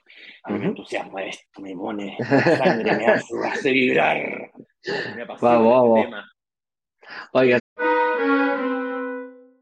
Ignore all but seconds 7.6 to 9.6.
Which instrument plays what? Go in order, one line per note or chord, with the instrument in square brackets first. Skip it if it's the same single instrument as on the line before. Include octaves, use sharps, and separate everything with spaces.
[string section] D#4 [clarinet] B4
[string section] C#4 [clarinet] A#4
[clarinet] B4
[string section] C4 [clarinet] B4